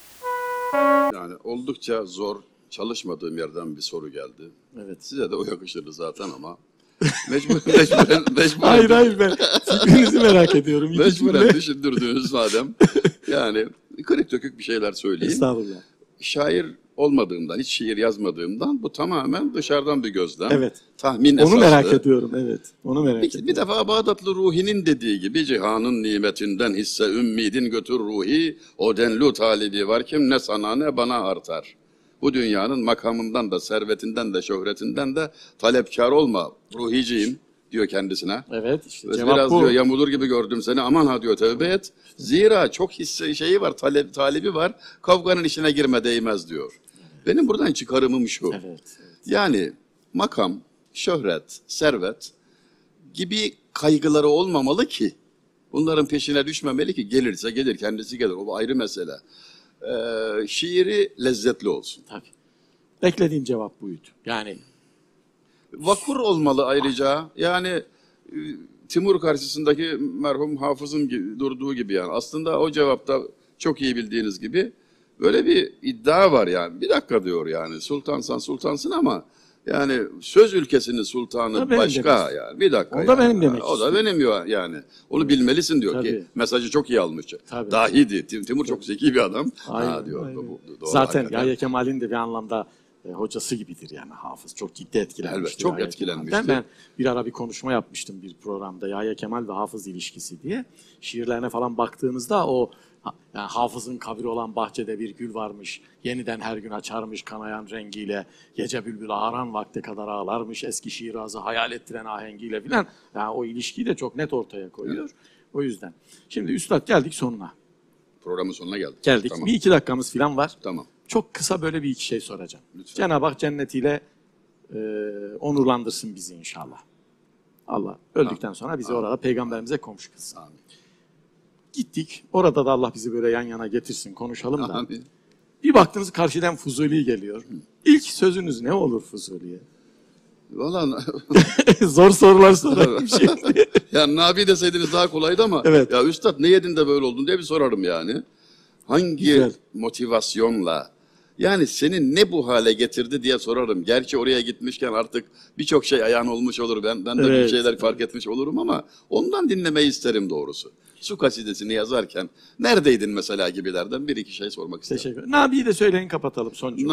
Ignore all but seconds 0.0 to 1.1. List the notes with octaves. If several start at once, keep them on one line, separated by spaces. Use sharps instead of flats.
B4
C#4 D5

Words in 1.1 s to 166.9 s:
Yani oldukça zor çalışmadığım yerden bir soru geldi. Evet. Size de o yakışırdı zaten ama mecbur, mecburen, mecburen, Hayır hayır ben fikrinizi merak ediyorum. Mecburen düşündürdünüz madem. Yani kırık dökük bir şeyler söyleyeyim. Estağfurullah. Şair olmadığımdan, hiç şiir yazmadığımdan bu tamamen dışarıdan bir gözlem. Evet. Tahmin Onu esaslı. merak ediyorum evet. Onu merak Bir, ediyorum. bir defa Bağdatlı Ruhi'nin dediği gibi cihanın nimetinden hisse ümmidin götür ruhi o denlu talibi var kim ne sana ne bana artar. Bu dünyanın makamından da servetinden de şöhretinden de talepkar olma ruhiciyim diyor kendisine. Evet işte cevap Biraz bu. diyor yamulur gibi gördüm seni aman ha diyor tövbe et. Zira çok hisse şeyi var talep, talibi var kavganın içine girme değmez diyor. Benim buradan çıkarımım şu. Evet. evet. Yani makam, şöhret, servet gibi kaygıları olmamalı ki bunların peşine düşmemeli ki gelirse gelir kendisi gelir o ayrı mesele. Ee, şiiri lezzetli olsun. Tabii. Beklediğim cevap buydu. Yani Vakur olmalı ayrıca yani e, Timur karşısındaki merhum hafızın gibi, durduğu gibi yani aslında o cevapta çok iyi bildiğiniz gibi böyle bir iddia var yani bir dakika diyor yani sultansan sultansın ama yani söz ülkesinin sultanı benim başka demek. yani bir dakika. O da yani. benim demek O da benim ya- yani. Onu bilmelisin diyor Tabii. ki mesajı çok iyi almış. Tabii. Dahiydi. Tim- Timur çok zeki bir adam. Aynen, ha diyor. aynen. Bu, doğru, Zaten. Yahya Kemal'in de bir anlamda e, hocası gibidir yani hafız. Çok ciddi etkilenmiştir. Evet, çok etkilenmiştir. Ben bir ara bir konuşma yapmıştım bir programda Yahya Kemal ve hafız ilişkisi diye. Şiirlerine falan baktığınızda o yani hafızın kabri olan bahçede bir gül varmış. Yeniden her gün açarmış kanayan rengiyle. Gece bülbül ağaran vakte kadar ağlarmış. Eski şirazı hayal ettiren ahengiyle filan. Yani o ilişkiyi de çok net ortaya koyuyor. O yüzden. Şimdi üstad geldik sonuna. Programın sonuna geldik. Geldik. Tamam. Bir iki dakikamız falan var. Tamam. Çok kısa böyle bir iki şey soracağım. Cenab-ı Hak cennetiyle e, onurlandırsın bizi inşallah. Allah öldükten sonra bizi orada peygamberimize komşu kılsın. Amin. Gittik. Orada da Allah bizi böyle yan yana getirsin konuşalım da. Amin. Bir baktınız karşıdan Fuzuli geliyor. İlk sözünüz ne olur Fuzuli'ye? Valla Zor sorular sorarım şimdi. ya Nabi deseydiniz daha kolaydı ama Evet. ya üstad ne yedin de böyle oldun diye bir sorarım yani. Hangi Güzel. motivasyonla yani seni ne bu hale getirdi diye sorarım. Gerçi oraya gitmişken artık birçok şey ayağın olmuş olur. Ben, ben de bir Evet. şeyler fark etmiş olurum ama ondan dinlemeyi isterim doğrusu. Su kasidesini yazarken neredeydin mesela gibilerden bir iki şey sormak isterim. Teşekkür ederim. Nabi'yi de söyleyin kapatalım son cümle.